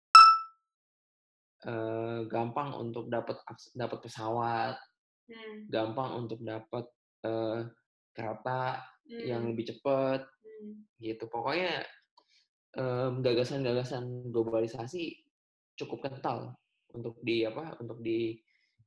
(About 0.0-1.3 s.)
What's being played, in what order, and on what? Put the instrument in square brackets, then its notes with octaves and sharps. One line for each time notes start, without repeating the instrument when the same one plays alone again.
[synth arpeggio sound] E6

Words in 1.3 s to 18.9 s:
eh, gampang untuk dapat dapat pesawat hmm. gampang untuk dapat eh, kereta hmm. yang lebih cepat hmm. gitu pokoknya gagasan-gagasan globalisasi cukup kental untuk di apa untuk di